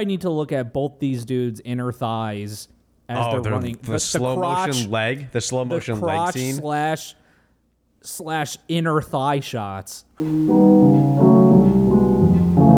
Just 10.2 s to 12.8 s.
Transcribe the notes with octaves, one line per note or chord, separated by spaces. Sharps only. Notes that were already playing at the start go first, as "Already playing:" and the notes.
Already playing: D#3
G3 B3 D#4
C#3
F#3 A3 C#4
C2
B2 G#3
F2
C#3 E3 A3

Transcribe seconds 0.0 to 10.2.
I need to look at both these dudes' inner thighs as Oh, they're the, running? the, slow crotch- motion leg, the slow the motion leg crotch scene. slash slash inner thigh shots